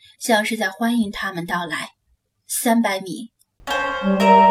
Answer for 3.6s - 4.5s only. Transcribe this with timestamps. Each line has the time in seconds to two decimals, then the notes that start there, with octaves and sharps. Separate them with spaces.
3.67 C#4 C5
4.02 G3
4.20 G3 A#4 E5 A#5